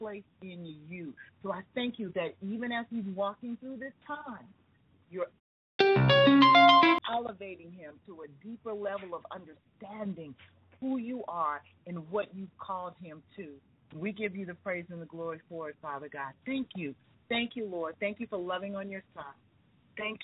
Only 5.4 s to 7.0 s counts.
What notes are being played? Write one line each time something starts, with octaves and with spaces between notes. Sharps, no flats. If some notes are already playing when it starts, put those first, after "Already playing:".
G4
C2
C#5
C#4
C6
F5
C6
E4